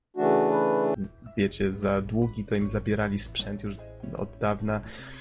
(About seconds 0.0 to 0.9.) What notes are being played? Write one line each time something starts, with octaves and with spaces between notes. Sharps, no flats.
C#3 E3 A3 D4 F#4
B4